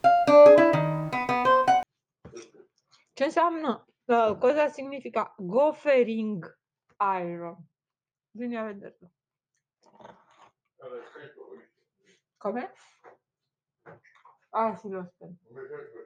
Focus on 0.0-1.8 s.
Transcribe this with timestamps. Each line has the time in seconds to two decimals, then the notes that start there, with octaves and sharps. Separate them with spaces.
0.04 F5
0.27 D4
0.46 G#4
0.58 E4
0.73 D#3
1.13 B3
1.29 B3
1.45 C5
1.68 F#5